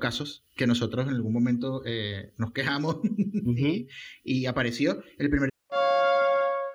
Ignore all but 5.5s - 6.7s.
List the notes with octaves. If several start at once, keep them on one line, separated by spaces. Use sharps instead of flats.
C#5 F5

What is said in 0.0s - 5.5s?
casos que nosotros en algún momento eh, nos quejamos y, apareció el primer